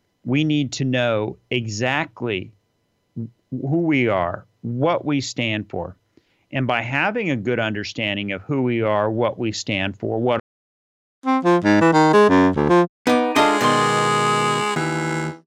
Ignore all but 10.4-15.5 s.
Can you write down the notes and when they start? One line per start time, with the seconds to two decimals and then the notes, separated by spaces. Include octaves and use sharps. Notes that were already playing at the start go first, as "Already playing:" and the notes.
11.26 C4
11.44 F3
11.64 G#2
11.81 E3
11.93 D#3
12.13 G#3
12.29 F#2
12.56 D2
12.69 F3
13.07 B3 D#4 D6
13.36 G#3 D4 F4 A4 D#5 D#6
13.61 B2 D#3 D5 C6 D#6
14.76 D#2 E3